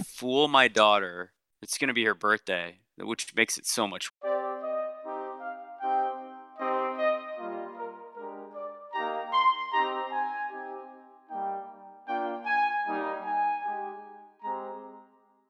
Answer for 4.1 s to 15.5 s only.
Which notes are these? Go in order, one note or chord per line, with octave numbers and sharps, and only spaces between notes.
C4 G4 D5
D#5
C4 D#4 G4
F5
C4 D#4 G4 G5
C4 D#4 G4 D#5
D#5
G3 A#3 F4
A#4
G#3 D4 G4 A#4
D5
A#3 D#4 G4 A#5
C6
C4 D#4 G4 A#5
G#5
C4 D#4 G4
G3 A#3 D#4 G5
A#3 D4 F4 G5
G#5
G3 A#3 D#4
G#5
G#3 D#4 G4
G#3 C4 G4 A#5